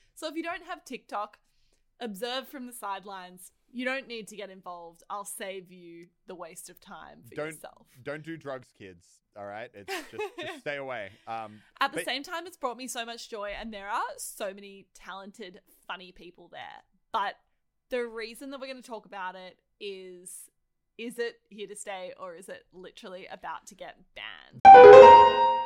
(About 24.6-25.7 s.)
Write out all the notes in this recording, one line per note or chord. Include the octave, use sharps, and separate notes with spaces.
G5
B4
G#4
C5
A#5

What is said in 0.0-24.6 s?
So if you don't have TikTok, observe from the sidelines. You don't need to get involved. I'll save you the waste of time for Don't yourself. don't do drugs, kids. All right, it's just just stay away. Um, At the but- same time, it's brought me so much joy, and there are so many talented, funny people there. But the reason that we're going to talk about it is is it here to stay, or is it literally about to get banned?